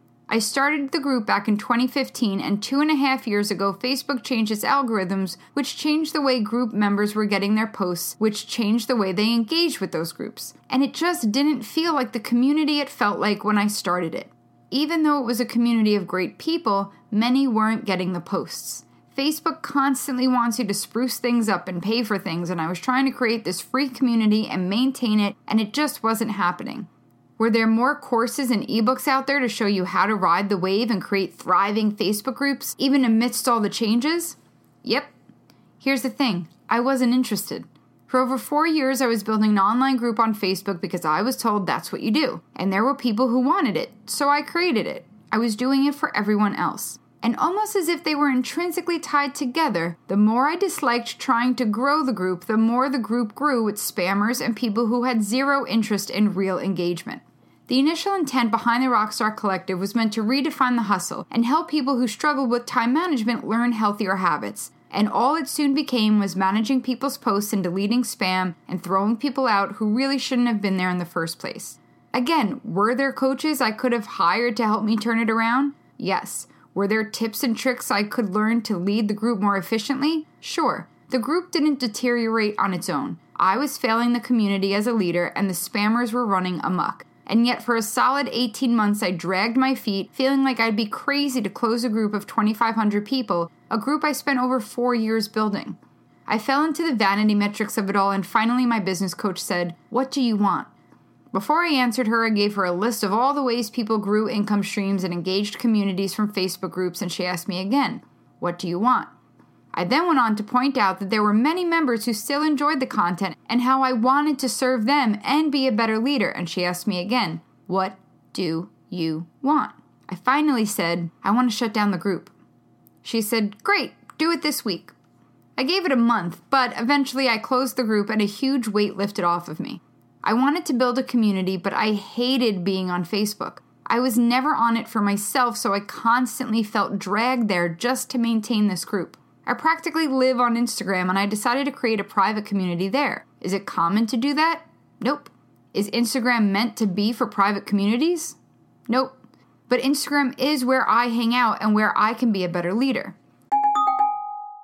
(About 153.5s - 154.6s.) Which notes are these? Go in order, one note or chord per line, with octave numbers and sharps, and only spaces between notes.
G#5
G#5
D#6
G5
G#5